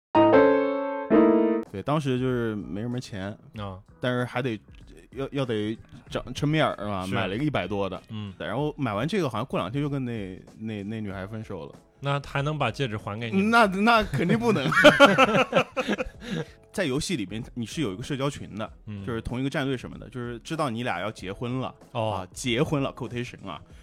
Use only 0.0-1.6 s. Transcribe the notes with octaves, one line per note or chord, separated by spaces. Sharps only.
A2 D#5 A#5
C#4 A4 C5 C#5
A3 A#3 D#4 E4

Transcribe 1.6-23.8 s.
对，当时就是没什么钱，啊但是还得要要得长撑面儿是吧？买了一个一百多的，嗯，然后买完这个好像过两天就跟那那那女孩分手了。那还能把戒指还给你？那那肯定不能。在游戏里边，你是有一个社交群的，嗯，就是同一个战队什么的，就是知道你俩要结婚了啊哦，，结婚了 quotation 啊，